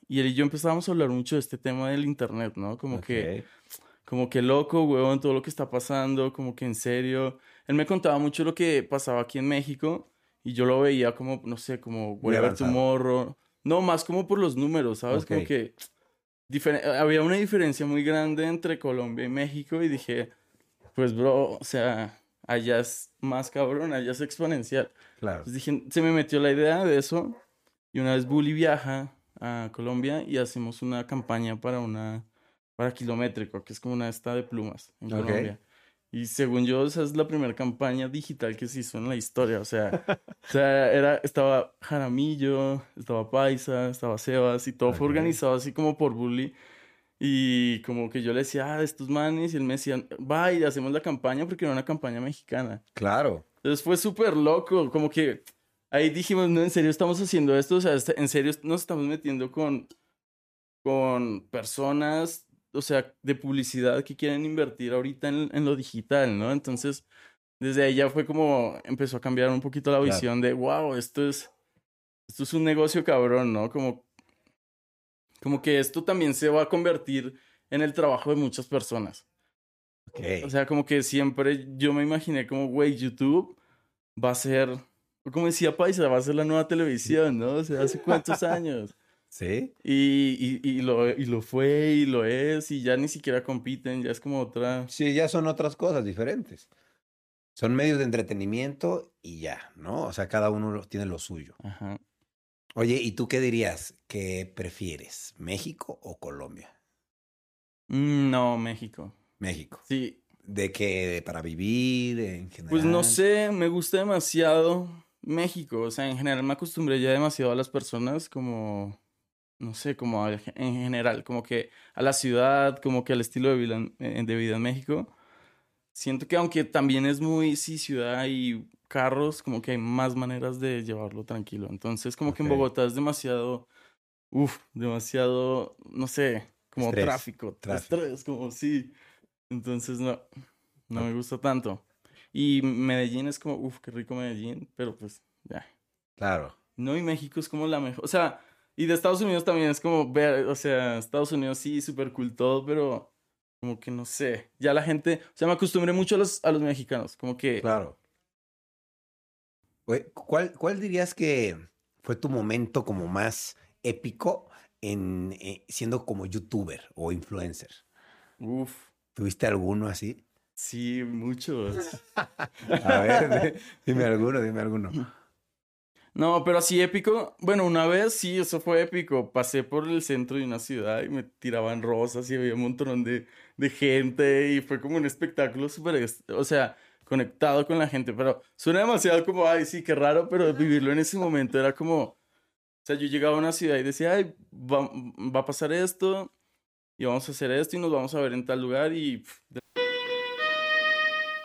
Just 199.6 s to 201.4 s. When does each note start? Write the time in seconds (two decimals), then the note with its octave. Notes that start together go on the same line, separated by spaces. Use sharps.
199.76 B4
200.08 B4
200.40 D#5